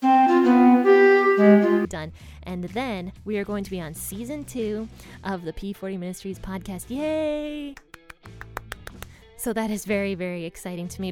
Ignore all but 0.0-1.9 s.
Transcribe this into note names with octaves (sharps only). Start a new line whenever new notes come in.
C4
F4
B3
G4
G#3
F4